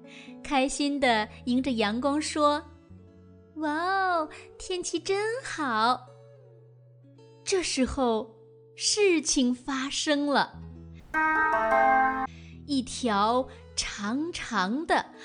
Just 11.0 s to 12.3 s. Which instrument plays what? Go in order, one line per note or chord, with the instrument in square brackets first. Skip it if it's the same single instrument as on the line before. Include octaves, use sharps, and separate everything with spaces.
[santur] D#4
A4
A3
C4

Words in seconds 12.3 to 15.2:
一条长长的、